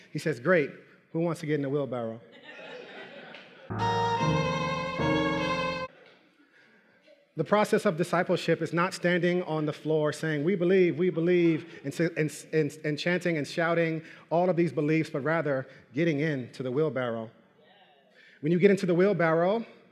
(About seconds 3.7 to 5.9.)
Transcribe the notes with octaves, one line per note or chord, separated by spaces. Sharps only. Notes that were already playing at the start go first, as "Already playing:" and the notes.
Already playing: A1 A2 F#3
A#4
F1 D#2 D#3 A#3 C5
F1 D#2 D#3 A#3 C#5
C5